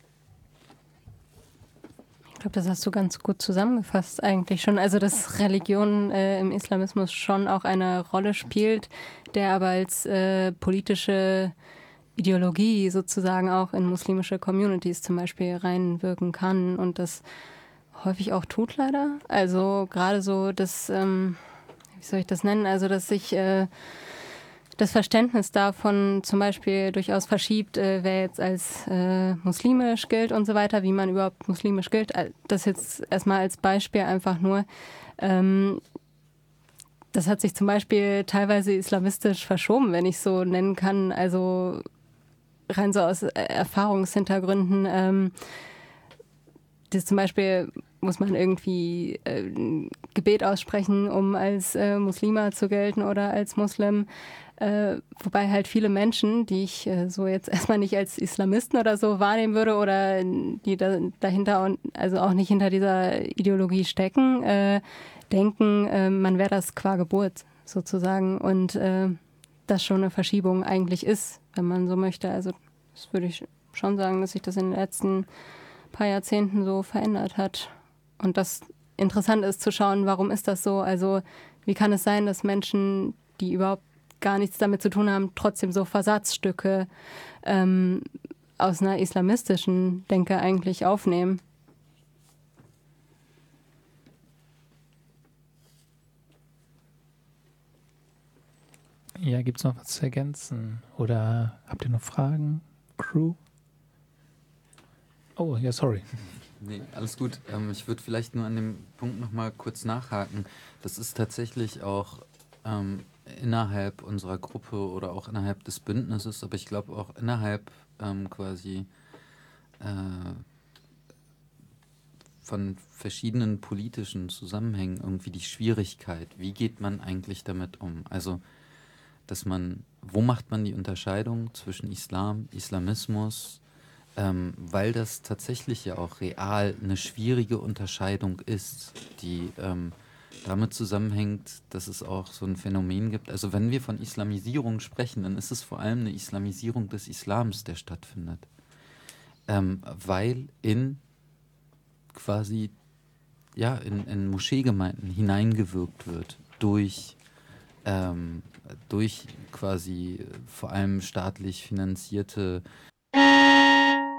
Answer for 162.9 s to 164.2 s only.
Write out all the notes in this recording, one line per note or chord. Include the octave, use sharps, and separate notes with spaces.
C#4 A#5